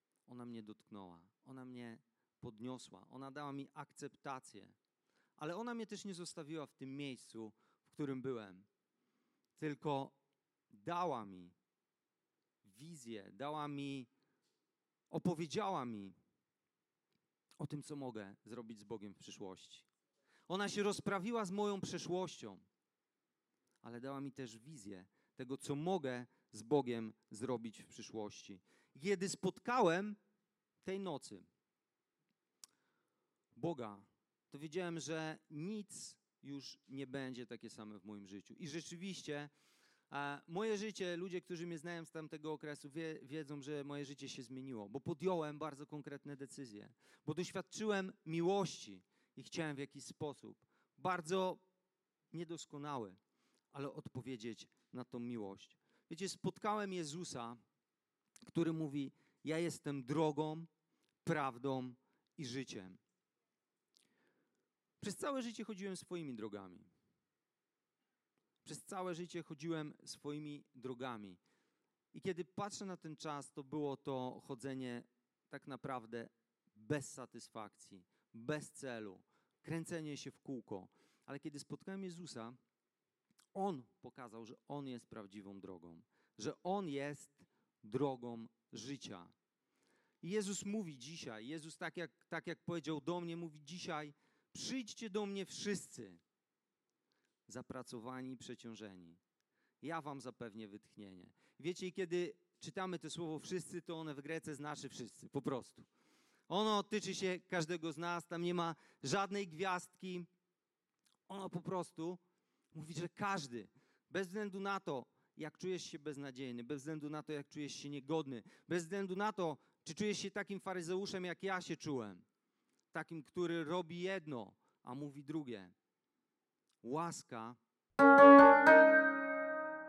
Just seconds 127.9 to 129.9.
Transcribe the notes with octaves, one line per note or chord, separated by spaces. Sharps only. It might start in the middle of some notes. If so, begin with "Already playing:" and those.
C#4
C#4
D4
D#4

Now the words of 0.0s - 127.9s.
ona mnie dotknęła, ona mnie podniosła, ona dała mi akceptację, ale ona mnie też nie zostawiła w tym miejscu, w którym byłem, tylko dała mi wizję, dała mi, opowiedziała mi o tym, co mogę zrobić z Bogiem w przyszłości. Ona się rozprawiła z moją przeszłością, ale dała mi też wizję tego, co mogę z Bogiem zrobić w przyszłości. Kiedy spotkałem tej nocy Boga, to wiedziałem, że nic już nie będzie takie same w moim życiu. I rzeczywiście moje życie, ludzie, którzy mnie znają z tamtego okresu, wie, wiedzą, że moje życie się zmieniło, bo podjąłem bardzo konkretne decyzje, bo doświadczyłem miłości i chciałem w jakiś sposób, bardzo niedoskonały, ale odpowiedzieć na tą miłość. Wiecie, spotkałem Jezusa, który mówi: Ja jestem drogą, prawdą i życiem. Przez całe życie chodziłem swoimi drogami. Przez całe życie chodziłem swoimi drogami. I kiedy patrzę na ten czas, to było to chodzenie tak naprawdę bez satysfakcji, bez celu, kręcenie się w kółko. Ale kiedy spotkałem Jezusa, On pokazał, że On jest prawdziwą drogą, że On jest drogą życia. I Jezus mówi dzisiaj, Jezus tak jak, tak jak powiedział do mnie, mówi dzisiaj, przyjdźcie do mnie wszyscy, zapracowani i przeciążeni. Ja wam zapewnię wytchnienie. Wiecie, kiedy czytamy to słowo wszyscy, to one w Grece znaczy wszyscy, po prostu. Ono tyczy się każdego z nas, tam nie ma żadnej gwiazdki. Ono po prostu mówi, że każdy, bez względu na to, jak czujesz się beznadziejny, bez względu na to, jak czujesz się niegodny, bez względu na to, czy czujesz się takim faryzeuszem, jak ja się czułem, takim, który robi jedno, a mówi drugie łaska,